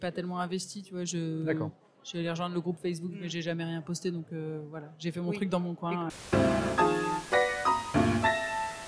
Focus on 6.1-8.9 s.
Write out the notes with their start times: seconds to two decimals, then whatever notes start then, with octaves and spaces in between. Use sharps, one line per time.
6.32 G#1 D2 C3 G3 E4 C5
6.78 D#3 F3 G#4 A5 D#6 G#6
7.32 B4 D5 F#5 A#6 B6
7.65 A#5 B5 D#6
7.94 D2 G2 A#2
8.23 E5 A5 A6 A#6